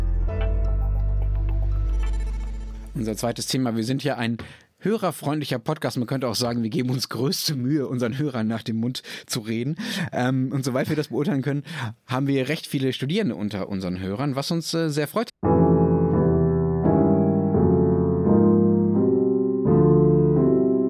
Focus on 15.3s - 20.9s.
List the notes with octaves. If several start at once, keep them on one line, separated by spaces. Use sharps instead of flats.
F2 C3 E3 A3 C#4
E2 C3 E3
G2 D#3 G#3 C#4 E4
F2 C#3 F#3 A3
G#2 F3 A#3 D#4
B2 G3 C4
D2 D3 F3 A3
B2 G3 C4 E4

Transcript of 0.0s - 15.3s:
Unser zweites Thema. Wir sind ja ein hörerfreundlicher Podcast. Man könnte auch sagen, wir geben uns größte Mühe, unseren Hörern nach dem Mund zu reden. Ähm, und soweit wir das beurteilen können, haben wir recht viele Studierende unter unseren Hörern, was uns äh, sehr freut.